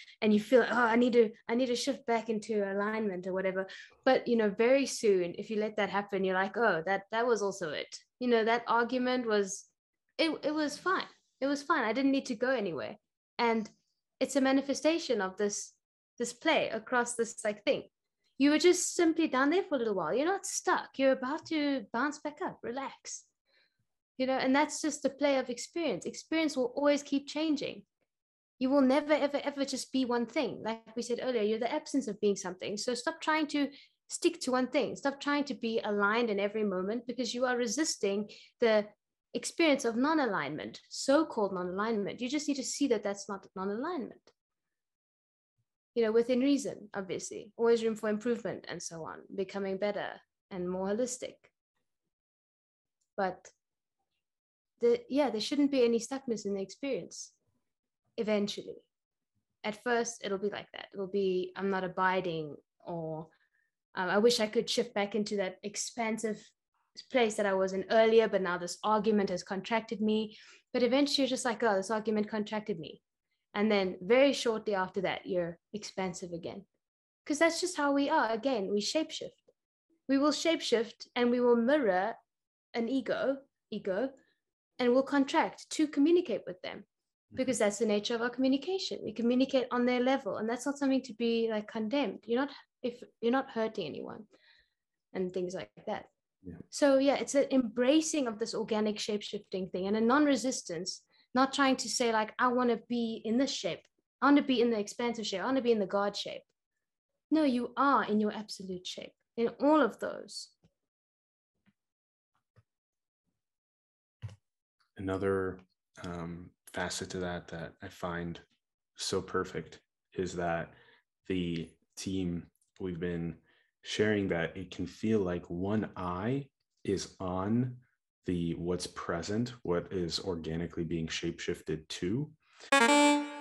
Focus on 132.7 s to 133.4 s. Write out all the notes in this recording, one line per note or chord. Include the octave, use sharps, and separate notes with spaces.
C#4
A#3
D4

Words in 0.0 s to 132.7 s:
and you feel oh i need to i need to shift back into alignment or whatever. But you know very soon if you let that happen you're like oh that that was also it. You know that argument was it, it was fine. It was fine. I didn't need to go anywhere. And it's a manifestation of this this play across this like thing. You were just simply down there for a little while. You're not stuck. You're about to bounce back up. Relax you know and that's just the play of experience experience will always keep changing you will never ever ever just be one thing like we said earlier you're the absence of being something so stop trying to stick to one thing stop trying to be aligned in every moment because you are resisting the experience of non-alignment, so-called non-alignment. You just need to see that that's not non-alignment. You know, within reason, obviously, always room for improvement and so on, becoming better and more holistic. But the yeah, there shouldn't be any stuckness in the experience. Eventually, at first, it'll be like that. It'll be I'm not abiding, or um, I wish I could shift back into that expansive place that I was in earlier, but now this argument has contracted me. But eventually you're just like, oh, this argument contracted me. And then very shortly after that, you're expansive again. Because that's just how we are. Again, we shapeshift. We will shapeshift and we will mirror an ego, ego, and we'll contract to communicate with them mm-hmm. because that's the nature of our communication. We communicate on their level, and that's not something to be like condemned. You're not if you're not hurting anyone and things like that. So yeah, it's an embracing of this organic shape shifting thing and a non-resistance, not trying to say like I want to be in this shape, I want to be in the expansive shape, I want to be in the God shape. No, you are in your absolute shape in all of those. Another um, facet to that that I find so perfect is that the team we've been sharing that it can feel like one eye is on the what's present, what is organically being shapeshifted to.